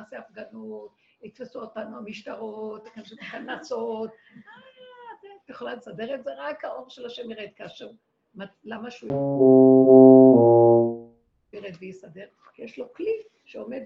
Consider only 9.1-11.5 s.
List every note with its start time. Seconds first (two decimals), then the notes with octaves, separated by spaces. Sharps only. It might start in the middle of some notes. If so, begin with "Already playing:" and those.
Already playing: C#3
9.38 C3
9.85 C3
10.33 A#2